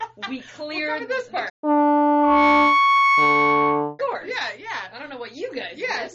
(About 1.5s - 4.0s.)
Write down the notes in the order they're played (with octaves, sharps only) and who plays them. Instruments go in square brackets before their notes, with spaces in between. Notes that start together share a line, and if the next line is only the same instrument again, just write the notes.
[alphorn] D4
[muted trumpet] C#6
[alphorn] D3